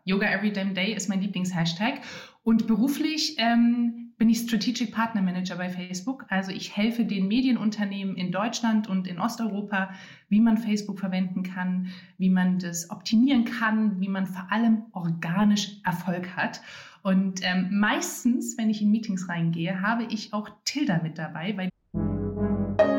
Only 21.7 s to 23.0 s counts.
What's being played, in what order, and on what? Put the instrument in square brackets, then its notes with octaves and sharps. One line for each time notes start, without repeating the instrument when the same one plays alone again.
[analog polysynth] G#1 G2 E3 G#3
G#1 G2 E3 G#3
[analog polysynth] B2 G#3 C#4 [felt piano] D#5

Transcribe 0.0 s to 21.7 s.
Yoga Every Damn Day ist mein Lieblingshashtag. Und beruflich ähm, bin ich Strategic Partner Manager bei Facebook. Also ich helfe den Medienunternehmen in Deutschland und in Osteuropa, wie man Facebook verwenden kann, wie man das optimieren kann, wie man vor allem organisch Erfolg hat. Und ähm, meistens, wenn ich in Meetings reingehe, habe ich auch Tilda mit dabei, weil